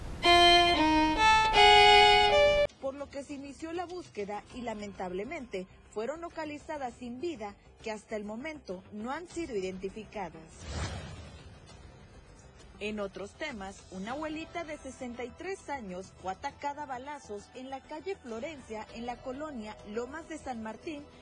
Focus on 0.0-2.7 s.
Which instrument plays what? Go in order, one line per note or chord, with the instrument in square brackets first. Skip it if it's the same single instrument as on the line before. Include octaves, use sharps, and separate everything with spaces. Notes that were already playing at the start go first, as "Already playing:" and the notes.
[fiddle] F4 C6
D#4
A4
G#4 F#5
D5